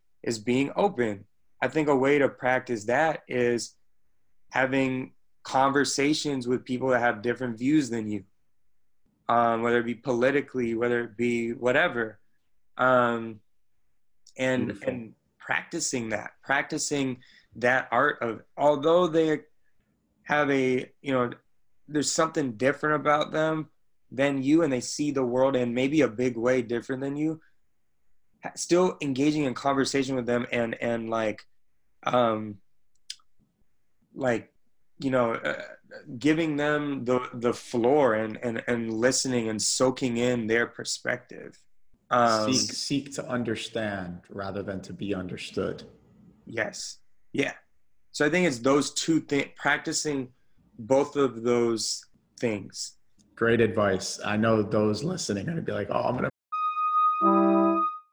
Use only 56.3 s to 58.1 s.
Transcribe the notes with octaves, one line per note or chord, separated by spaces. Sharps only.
D#6
G3 E4